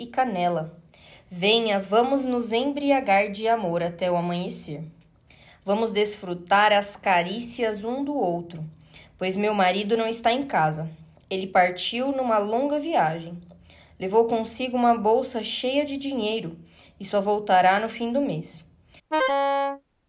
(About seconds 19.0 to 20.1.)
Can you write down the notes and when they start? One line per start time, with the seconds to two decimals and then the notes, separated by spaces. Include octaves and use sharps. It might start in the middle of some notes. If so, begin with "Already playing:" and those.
19.12 D#4
19.20 C5
19.28 C#4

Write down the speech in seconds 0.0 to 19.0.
e canela. Venha, vamos nos embriagar de amor até o amanhecer. Vamos desfrutar as carícias um do outro, pois meu marido não está em casa. Ele partiu numa longa viagem. Levou consigo uma bolsa cheia de dinheiro e só voltará no fim do mês.